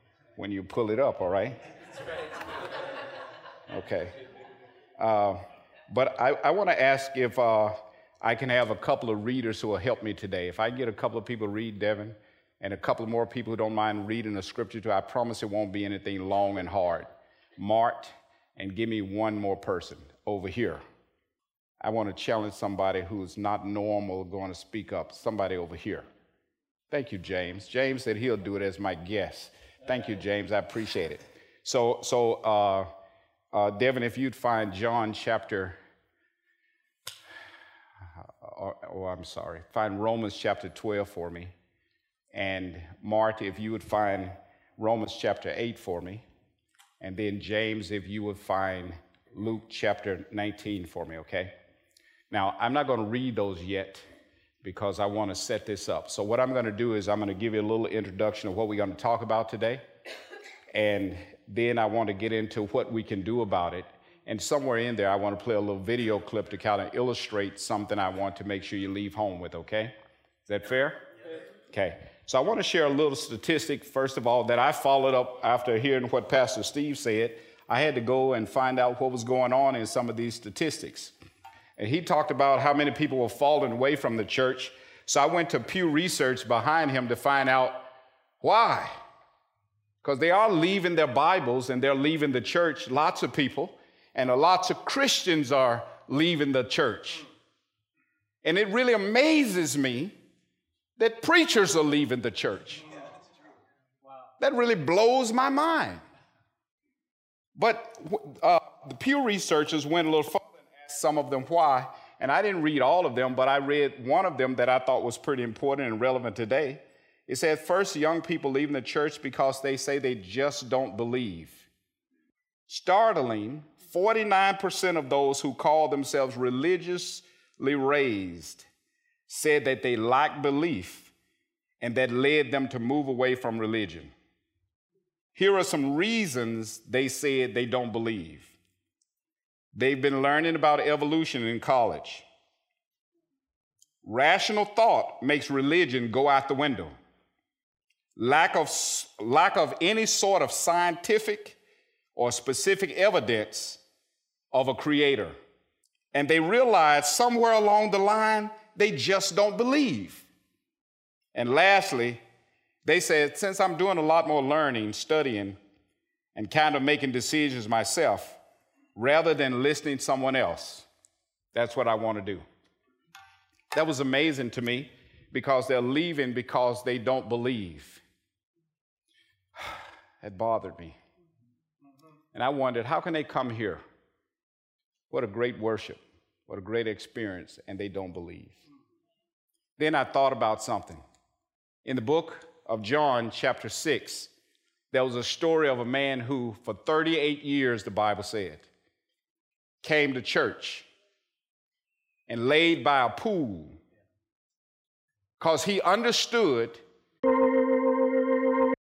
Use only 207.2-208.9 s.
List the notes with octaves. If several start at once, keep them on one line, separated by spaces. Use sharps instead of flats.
C4 A#4 C5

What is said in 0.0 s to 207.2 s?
when you pull it up, all right? Okay. Uh, but I, I want to ask if uh, I can have a couple of readers who will help me today. If I get a couple of people read, Devin, and a couple more people who don't mind reading the scripture to, I promise it won't be anything long and hard. Mart, and give me one more person over here. I want to challenge somebody who's not normal going to speak up, somebody over here. Thank you, James. James said he'll do it as my guest. Thank you, James. I appreciate it. So, so uh, uh, Devin, if you'd find John chapter, or, oh, I'm sorry, find Romans chapter 12 for me. And Marta, if you would find Romans chapter 8 for me. And then James, if you would find Luke chapter 19 for me, okay? Now, I'm not going to read those yet because I want to set this up. So, what I'm going to do is I'm going to give you a little introduction of what we're going to talk about today. And then I want to get into what we can do about it. And somewhere in there, I want to play a little video clip to kind of illustrate something I want to make sure you leave home with, okay? Is that fair? Okay. So I want to share a little statistic, first of all, that I followed up after hearing what Pastor Steve said. I had to go and find out what was going on in some of these statistics. And he talked about how many people were falling away from the church. So I went to Pew Research behind him to find out why. Because they are leaving their Bibles and they're leaving the church, lots of people, and lots of Christians are leaving the church. And it really amazes me that preachers are leaving the church. That really blows my mind. But uh, the Pew researchers went a little further and asked some of them why. And I didn't read all of them, but I read one of them that I thought was pretty important and relevant today. It said, first, young people leaving the church because they say they just don't believe. Startling, 49% of those who call themselves religiously raised said that they lacked belief and that led them to move away from religion. Here are some reasons they said they don't believe. They've been learning about evolution in college. Rational thought makes religion go out the window. lack of, lack of any sort of scientific or specific evidence of a creator. And they realize somewhere along the line, they just don't believe. And lastly, they said, since I'm doing a lot more learning, studying, and kind of making decisions myself, rather than listening to someone else, that's what I want to do. That was amazing to me because they're leaving because they don't believe. It bothered me. And I wondered, how can they come here? What a great worship, what a great experience, and they don't believe. Then I thought about something. In the book of John, chapter 6, there was a story of a man who, for 38 years, the Bible said, came to church and laid by a pool. Because he understood